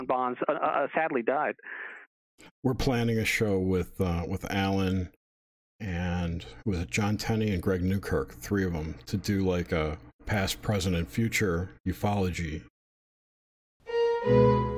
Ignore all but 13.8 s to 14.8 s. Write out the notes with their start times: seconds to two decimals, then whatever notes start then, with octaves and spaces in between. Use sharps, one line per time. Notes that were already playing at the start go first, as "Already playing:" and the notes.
13.89 A#4
14.24 C#2 B2 G#3 B4